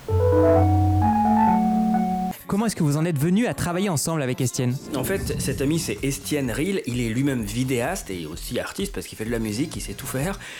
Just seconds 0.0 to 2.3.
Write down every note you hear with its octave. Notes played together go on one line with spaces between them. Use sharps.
F#2 A4
B4
D#4 B4
E5
F#2 F#5
G#1
A3 G#5
G#5
A3 F#5
A5
F#3 F#5
A3
F#3 F#5